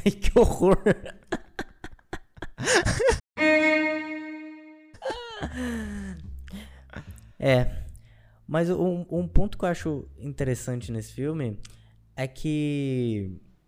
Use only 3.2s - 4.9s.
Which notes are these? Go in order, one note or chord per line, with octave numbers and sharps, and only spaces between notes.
D#4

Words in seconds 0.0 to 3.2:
que horror!